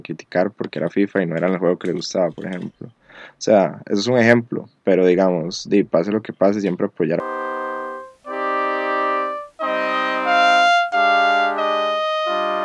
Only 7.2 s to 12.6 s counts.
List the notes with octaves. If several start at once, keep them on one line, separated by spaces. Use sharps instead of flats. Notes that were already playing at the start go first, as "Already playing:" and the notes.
Already playing: B3 D#4 G4 C5
C4 D#4 G4 D5
G3 C4 D#4 D#5
F5
G#3 D4 G4 F5
D#5
G3 D4 F4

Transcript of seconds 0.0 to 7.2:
criticar porque era FIFA y no era el juego que le gustaba, por ejemplo. O sea, eso es un ejemplo, pero digamos, di, pase lo que pase, siempre apoyar